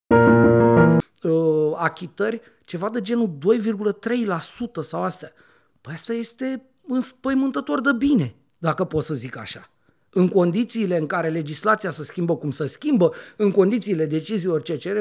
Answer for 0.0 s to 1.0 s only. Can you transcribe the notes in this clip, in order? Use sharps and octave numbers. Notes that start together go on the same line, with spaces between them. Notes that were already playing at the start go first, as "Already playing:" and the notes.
A#2 A#4
A#2
A#2
A#3
E3 A#4